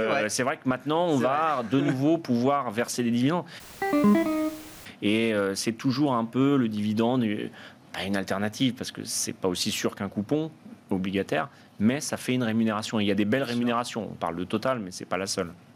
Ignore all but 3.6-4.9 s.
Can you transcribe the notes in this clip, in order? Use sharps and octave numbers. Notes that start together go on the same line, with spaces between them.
G4
D4
G#3
E4
D#4